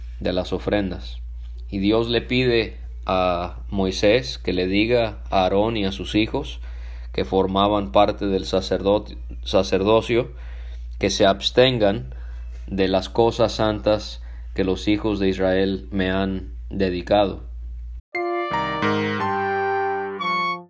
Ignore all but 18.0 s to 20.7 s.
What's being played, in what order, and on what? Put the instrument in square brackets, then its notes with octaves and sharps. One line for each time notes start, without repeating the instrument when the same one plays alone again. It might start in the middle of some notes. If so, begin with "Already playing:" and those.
[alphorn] F4 [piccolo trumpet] D5 [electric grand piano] C7
[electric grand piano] C2 A#5 [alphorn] D#3
[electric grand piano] G#2 A#4
[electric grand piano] G2 A5 C6 [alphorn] G4 [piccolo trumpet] G5
[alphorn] F3 [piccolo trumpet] C#6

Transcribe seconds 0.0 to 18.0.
de las ofrendas. Y Dios le pide a Moisés que le diga a Aarón y a sus hijos que formaban parte del sacerdocio que se abstengan de las cosas santas que los hijos de Israel me han dedicado.